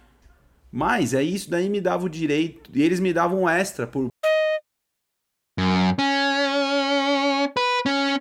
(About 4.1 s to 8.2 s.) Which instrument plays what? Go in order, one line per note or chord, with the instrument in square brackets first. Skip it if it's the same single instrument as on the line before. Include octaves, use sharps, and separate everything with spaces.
[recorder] D#5
[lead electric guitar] F#2
C#4
B4
C#4